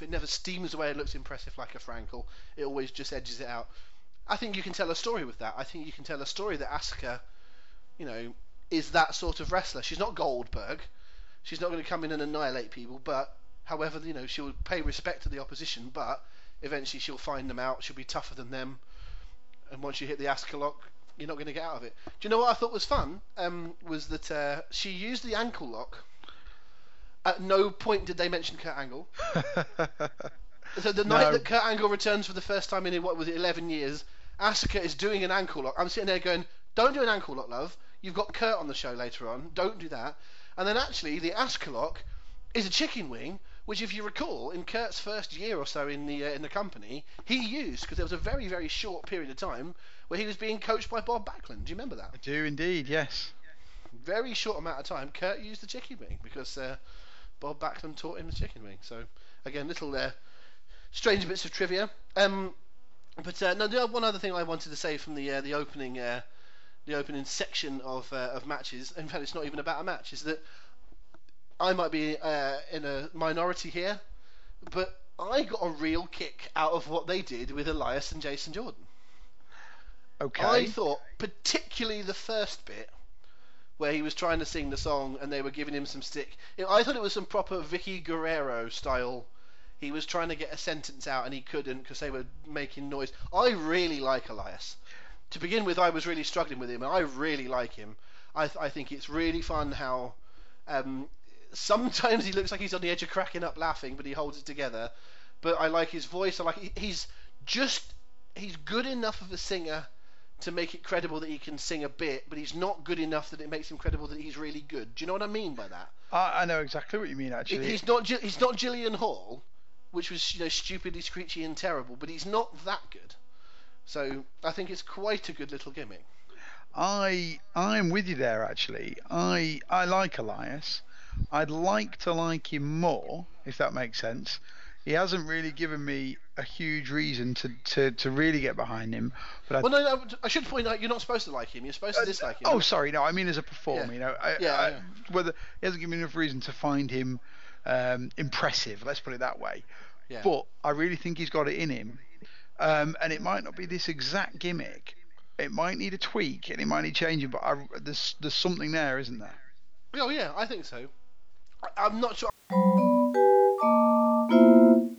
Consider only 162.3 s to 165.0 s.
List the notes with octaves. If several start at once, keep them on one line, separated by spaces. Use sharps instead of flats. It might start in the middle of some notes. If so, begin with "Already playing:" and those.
F#3 G3 C5 B5
B3 D5 B5
G4 B4 G#5
A#3 D#5 A5 D6
A#3 B3 E4 F4 C5 E5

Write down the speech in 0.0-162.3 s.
It never steams away It looks impressive like a Frankel. It always just edges it out. I think you can tell a story with that. I think you can tell a story that Asuka, you know, is that sort of wrestler. She's not Goldberg. She's not going to come in and annihilate people, but however, you know, she'll pay respect to the opposition, but eventually she'll find them out. She'll be tougher than them, and once you hit the Asuka lock, you're not going to get out of it. Do you know what I thought was fun? Um, was that uh, she used the ankle lock. At no point did they mention Kurt Angle. So the night No. that Kurt Angle returns for the first time in what was it, 11 years, Asuka is doing an ankle lock. I'm sitting there going, "Don't do an ankle lock, love. You've got Kurt on the show later on. Don't do that." And then actually, the Asuka lock is a chicken wing, which, if you recall, in Kurt's first year or so in the uh, in the company, he used because there was a very very short period of time where he was being coached by Bob Backlund. Do you remember that? I do indeed, yes. very short amount of time, Kurt used the chicken wing because uh, Bob Backlund taught him the chicken wing. So again, little uh, strange bits of trivia. Um, but uh, no, the one other thing I wanted to say from the uh, the opening uh, the opening section of uh, of matches. In fact, it's not even about a match. Is that I might be uh, in a minority here, but I got a real kick out of what they did with Elias and Jason Jordan. Okay. I thought, particularly the first bit, where he was trying to sing the song and they were giving him some stick. I thought it was some proper Vickie Guerrero style. He was trying to get a sentence out and he couldn't because they were making noise. I really like Elias. To begin with, I was really struggling with him, and I really like him. I, th- I think it's really fun how um, sometimes he looks like he's on the edge of cracking up laughing, but he holds it together. But I like his voice. I like he's just he's good enough of a singer to make it credible that he can sing a bit, but he's not good enough that it makes him credible that he's really good. Do you know what I mean by that? I, I know exactly what you mean. Actually, he's not he's not Jillian Hall, which was you know stupidly screechy and terrible, but he's not that good. So I think it's quite a good little gimmick. I I'm with you there actually. I I like Elias. I'd like to like him more, if that makes sense. He hasn't really given me a huge reason to, to, to really get behind him. But I, well, no, no, I should point out you're not supposed to like him. You're supposed to dislike him. oh, sorry, no, I mean as a performer. Yeah. You know, I, Yeah, I, yeah. whether he hasn't given me enough reason to find him um, impressive. Let's put it that way. Yeah. But I really think he's got it in him, um, and it might not be this exact gimmick. It might need a tweak and it might need changing, but I, there's there's something there, isn't there? Oh yeah, I think so. I'm not sure.